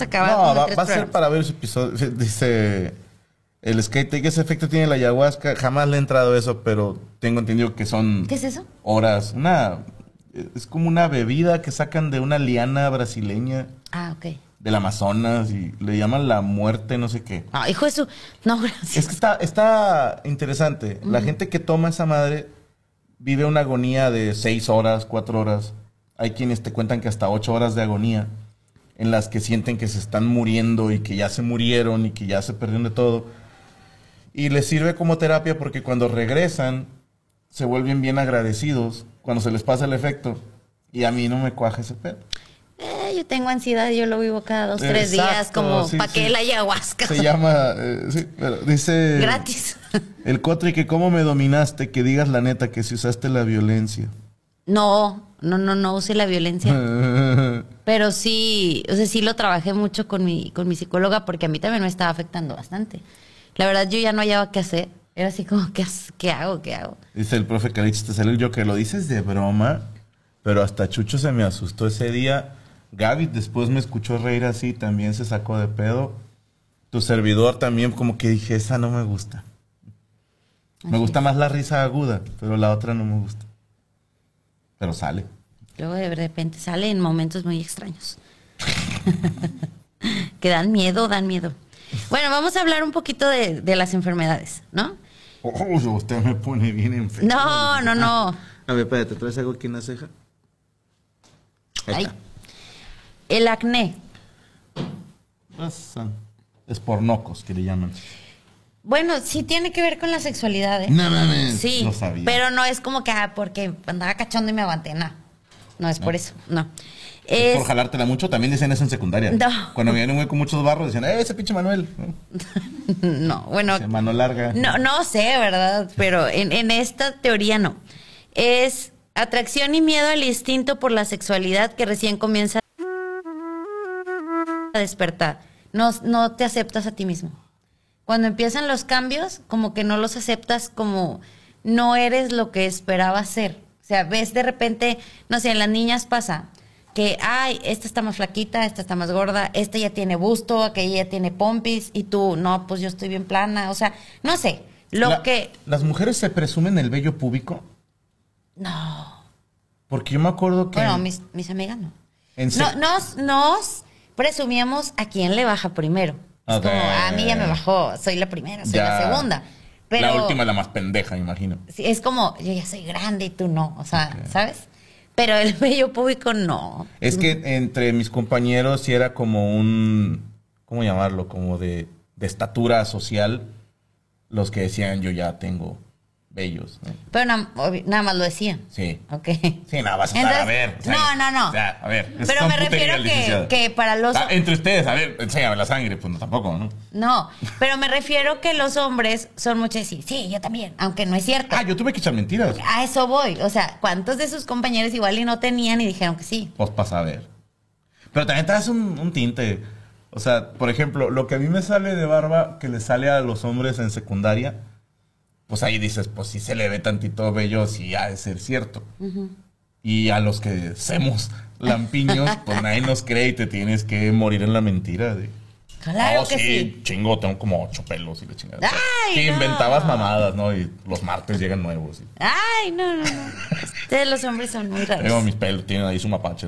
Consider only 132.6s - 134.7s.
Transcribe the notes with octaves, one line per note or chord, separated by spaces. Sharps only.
E4
F#4
E4
D#4
E4
G#4
F#4
F#4
D#4
E4
E4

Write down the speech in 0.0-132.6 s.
acabar. No, va, a ser para ver ese episodio. Dice el skate, ¿qué ese efecto tiene la ayahuasca? Jamás le he entrado eso, pero tengo entendido que son ¿Qué es eso? horas. Una es como una bebida que sacan de una liana brasileña. Ah, ok. del Amazonas y le llaman la muerte, no sé qué. No, hijo de su. No, gracias. Es que está, está interesante. La gente que toma esa madre vive una agonía de seis horas, cuatro horas. Hay quienes te cuentan que hasta ocho horas de agonía, en las que sienten que se están muriendo y que ya se murieron y que ya se perdieron de todo. Y les sirve como terapia porque cuando regresan se vuelven bien agradecidos cuando se les pasa el efecto. Y a mí no me cuaja ese pedo. Eh, yo tengo ansiedad, yo lo vivo cada dos, tres días, como sí, ¿para sí. qué la ayahuasca? Se llama, eh, sí, pero dice... Gratis. El Cotri que cómo me dominaste, que digas la neta, que si usaste la violencia. No, no, no, no use la violencia. Pero sí, o sea, sí lo trabajé mucho con mi, con mi psicóloga porque a mí también me estaba afectando bastante. La verdad, yo ya no hallaba qué hacer. Era así como, ¿qué, qué hago? ¿Qué hago? Dice el profe Calix, te salió el yo que lo dices de broma, pero hasta Chucho se me asustó ese día. Gaby después me escuchó reír así, también se sacó de pedo. Tu servidor también, como que dije, esa no me gusta. Me Así gusta más la risa aguda, pero la otra no me gusta. Pero sale. Luego de repente sale en momentos muy extraños. que dan miedo, dan miedo. Bueno, vamos a hablar un poquito de, de las enfermedades, ¿no? Uy, usted me pone bien enfermo. No, no, no. A ver, espérate, ¿traes algo aquí en la ceja? Ahí Ay. El acné. Ah, Es por nocos que le llaman. Bueno, sí tiene que ver con la sexualidad, ¿eh? No mames. Sí, Lo sabía. pero no es como que, ah, porque andaba cachondo y me aguanté, no. No es por eso, no. Es por jalártela mucho, también decían eso en secundaria. No. Cuando veían un güey con muchos barros, decían, ¡eh, ese pinche Manuel! ¿no? no, bueno, Ese mano larga. no, no sé, ¿verdad? Pero en, en esta teoría no. Es atracción y miedo al instinto por la sexualidad que recién comienza